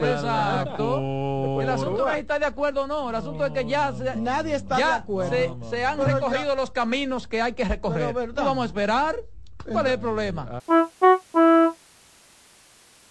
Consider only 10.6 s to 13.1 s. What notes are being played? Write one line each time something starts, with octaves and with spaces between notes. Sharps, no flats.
E4
F#4
E4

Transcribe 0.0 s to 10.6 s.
Exacto. El asunto no es si está de acuerdo o no. El asunto es que ya, se- Nadie está ya de acuerdo. se, se han Pero recogido los caminos que hay que recoger. Pero, ¿verdad? ¿Qué vamos a esperar? ¿Cuál es el problema?